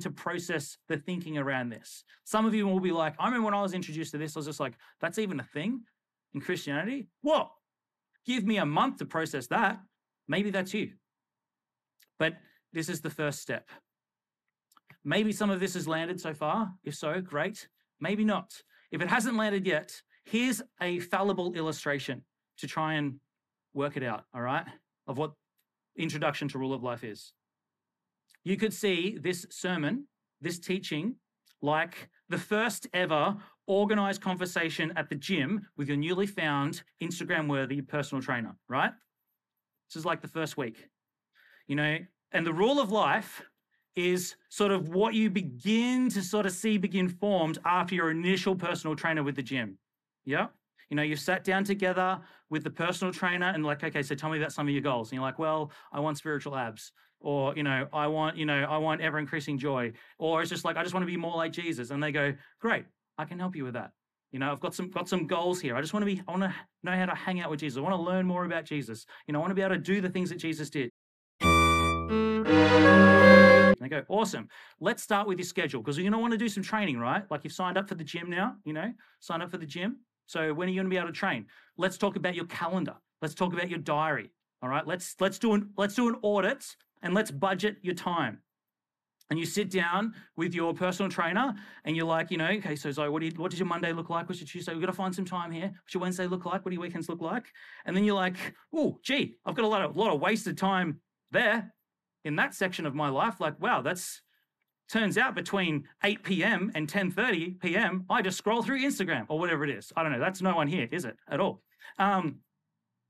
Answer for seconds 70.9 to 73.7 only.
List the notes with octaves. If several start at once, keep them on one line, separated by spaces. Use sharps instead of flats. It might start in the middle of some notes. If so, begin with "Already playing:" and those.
E2 D6
A3
G2 D#3 D#4 B4
G3 C#5
C5